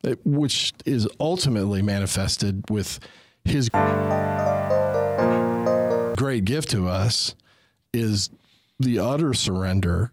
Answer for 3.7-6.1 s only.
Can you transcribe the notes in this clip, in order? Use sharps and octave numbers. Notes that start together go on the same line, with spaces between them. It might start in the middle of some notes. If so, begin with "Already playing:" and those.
G2 D3 A3 D4 F5 A5
D#5 G5
D#5
D5 F5
C5 D#5
A#4 D5
A#2 F3 A#3 C5 D#5
C5 D#5
A#4 D5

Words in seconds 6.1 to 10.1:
great gift to us is the utter surrender,